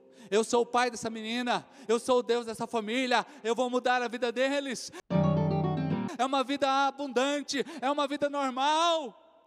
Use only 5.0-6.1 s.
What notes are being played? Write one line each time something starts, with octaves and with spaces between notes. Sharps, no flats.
F#2 D#3 G3 D5
C#5
A4
G4
F#4
C4
A#2 G3 A#3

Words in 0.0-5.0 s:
Eu sou o pai dessa menina, eu sou o Deus dessa família, eu vou mudar a vida deles.